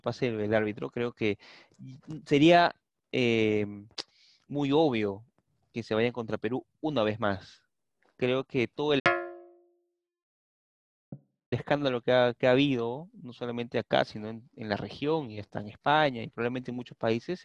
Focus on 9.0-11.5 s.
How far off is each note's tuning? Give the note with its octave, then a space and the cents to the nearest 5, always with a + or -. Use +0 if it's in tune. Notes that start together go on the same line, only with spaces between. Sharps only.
F4 +0 C#5 +10 E5 -40